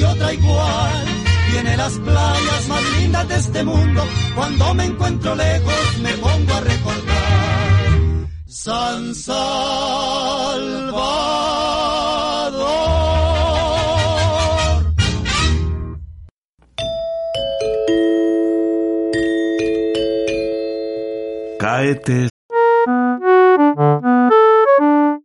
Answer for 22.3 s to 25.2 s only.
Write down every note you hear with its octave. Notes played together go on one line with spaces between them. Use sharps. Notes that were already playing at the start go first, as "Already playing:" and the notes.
A#4
B3
F#4
D4
D3
B3
A4
C#5
D4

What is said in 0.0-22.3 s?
otra igual. Tiene las playas más lindas de este mundo, cuando me encuentro lejos me pongo a recordar. San Cáete